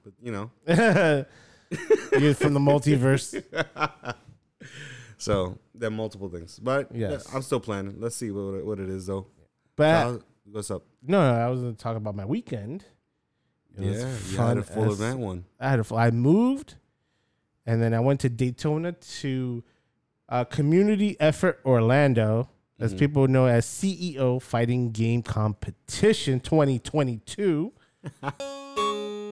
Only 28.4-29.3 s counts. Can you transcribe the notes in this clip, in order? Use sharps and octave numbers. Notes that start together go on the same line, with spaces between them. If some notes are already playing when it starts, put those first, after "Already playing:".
Already playing: C#4
G#3 C#6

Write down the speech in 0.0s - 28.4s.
But you know, you're from the multiverse. so there are multiple things. But Yes. I'm still planning. Let's see what it, what it is though. But How- what's up? no, no, I was going to talk about my weekend. It Yeah, you had a full as- event one. I had a full, I moved, and then I went to Daytona to uh, Community Effort Orlando, as Mm-hmm. people know as CEO Fighting Game Competition 2022.